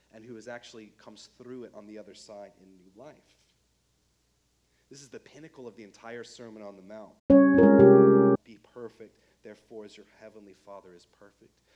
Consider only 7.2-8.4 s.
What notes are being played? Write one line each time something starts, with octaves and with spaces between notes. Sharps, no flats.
G3 C#4 C#5
C4 F4 A#4
G#3 G#4
C3 G4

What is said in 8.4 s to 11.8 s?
Be perfect, therefore, as your heavenly Father is perfect.